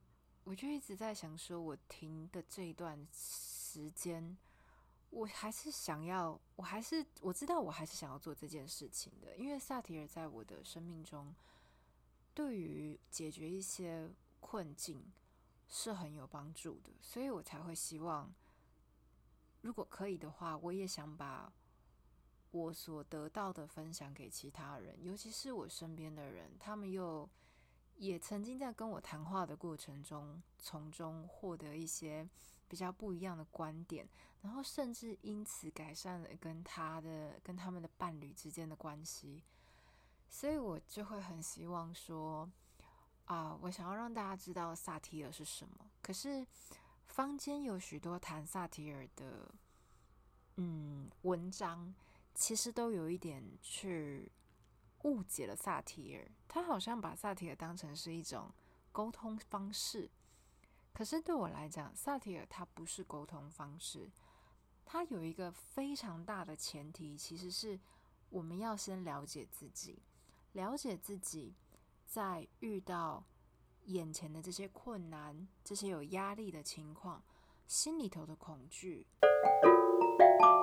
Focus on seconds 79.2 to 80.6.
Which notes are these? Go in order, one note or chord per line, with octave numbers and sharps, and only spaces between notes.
A4 C5 D5 F#5
F#5 G5
F4 F#4 A4 A#4 C#5 D5
A#5
F#4 D5 E5 F5 G5
A5 D6